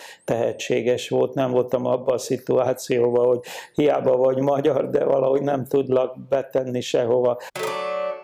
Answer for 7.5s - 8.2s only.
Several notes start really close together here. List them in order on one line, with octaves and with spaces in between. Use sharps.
F#3 A3 D#4 D4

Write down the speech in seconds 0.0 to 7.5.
tehetséges volt. Nem voltam abban a szituációban, hogy hiába vagy magyar, de valahogy nem tudlak betenni sehova.